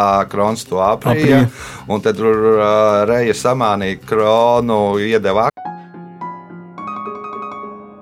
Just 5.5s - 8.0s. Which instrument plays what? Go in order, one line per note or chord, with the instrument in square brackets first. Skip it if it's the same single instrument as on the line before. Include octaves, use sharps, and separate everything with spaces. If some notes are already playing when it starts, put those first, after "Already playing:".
[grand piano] F#5
[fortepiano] F3 [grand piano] G#5
[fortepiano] F3
[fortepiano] F3 [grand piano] B5
[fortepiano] F3
[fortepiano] G#2 [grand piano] C#6
[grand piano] D#6
C#6
[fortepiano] G#3 [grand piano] D#6
[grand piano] C#6
D#6
[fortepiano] G#3 [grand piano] C#6
[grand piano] D#6
C#6
[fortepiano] G#3